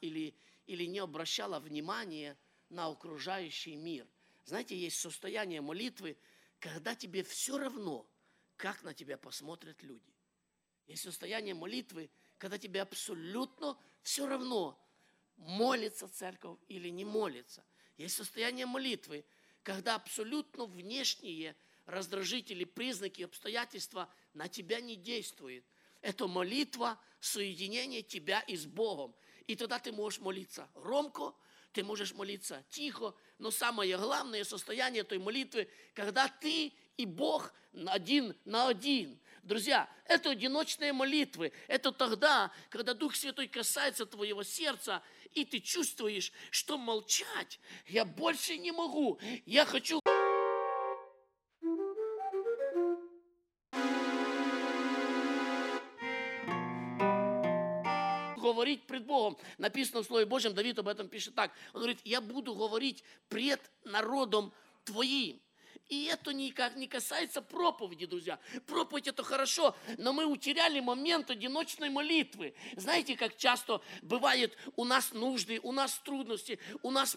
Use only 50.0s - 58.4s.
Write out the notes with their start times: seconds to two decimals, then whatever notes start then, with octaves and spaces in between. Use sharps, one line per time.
50.06 G4 A#4 C5 C#5
51.62 E4
51.77 G4
51.95 A4
52.19 G5
52.32 G4
52.44 A#4
52.58 C#5
52.73 F4
53.73 C4 C#4 F4 G#4 B4
55.99 C4 A#4
56.48 B2 F3 C#5
57.00 G3 B3 D#5
57.43 F3
57.85 D4 A#4 G5